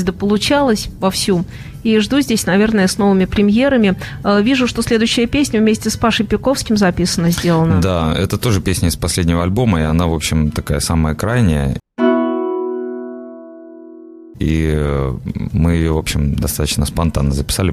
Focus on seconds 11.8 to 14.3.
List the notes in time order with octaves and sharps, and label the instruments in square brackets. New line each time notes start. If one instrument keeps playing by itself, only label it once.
[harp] B3 E4 F#4